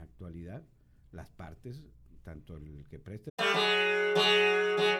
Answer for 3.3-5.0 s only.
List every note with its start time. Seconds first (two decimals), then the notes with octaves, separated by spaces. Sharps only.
3.38 G3 A3
3.54 F#3 G#3
4.15 F#3 G#3
4.77 F#3 G#3